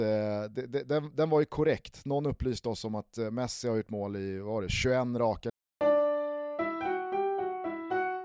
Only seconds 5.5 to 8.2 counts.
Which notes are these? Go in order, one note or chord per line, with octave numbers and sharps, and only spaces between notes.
D4 D5
E4 E5
G5
F#4 F#5
G4 G5
F#4 F#5
E4 E5
F#4 F#5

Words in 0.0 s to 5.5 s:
Eh, det, det, den, den, var ju korrekt. Någon upplyste oss om att eh, Messi har gjort mål i var det, 21 raka